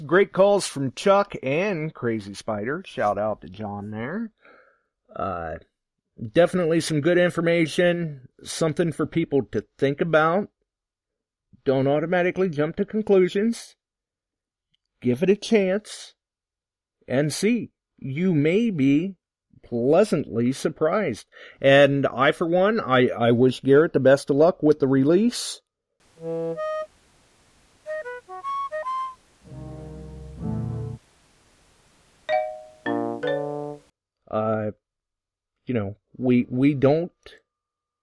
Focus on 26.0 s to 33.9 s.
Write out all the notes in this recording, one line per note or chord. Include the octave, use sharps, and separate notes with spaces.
E3
D#5
D#5
B4
F#4
C#6
D#5
C6
C2 D#3
A#1 E2 A#2 D3 E3 A3
D#5 F#5
A#2 D4
D3 B4 C#5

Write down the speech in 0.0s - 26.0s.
Great calls from Chuck and Crazy Spider. Shout out to John there. Uh, definitely some good information, something for people to think about. Don't automatically jump to conclusions. Give it a chance and see. You may be pleasantly surprised. And I, for one, I, I wish Garrett the best of luck with the release.